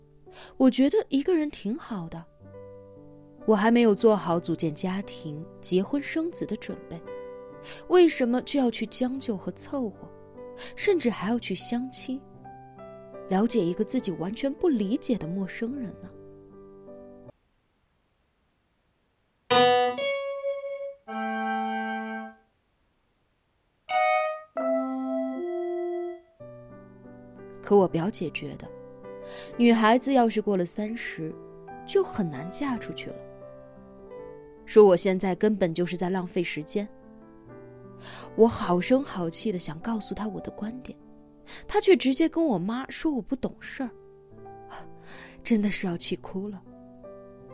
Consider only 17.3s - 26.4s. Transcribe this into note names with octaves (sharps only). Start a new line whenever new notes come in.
B3
C#5
A3 G5
D#5 F#5
C4 E5
F4